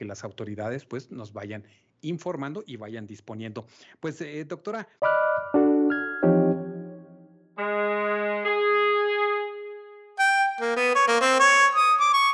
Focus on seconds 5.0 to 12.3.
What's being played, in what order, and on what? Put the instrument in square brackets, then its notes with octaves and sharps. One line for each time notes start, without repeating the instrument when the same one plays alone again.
[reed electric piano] D5 D#5 B5 D6 F6 F#6
D4 F#4 A4
F6 G#6
E3 F3 C4 D#4 G4 C#5
[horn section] G#3
G#4
[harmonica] G5
A#3
B3
C#5
A#3
C4
C#5
D#6
D6
C#6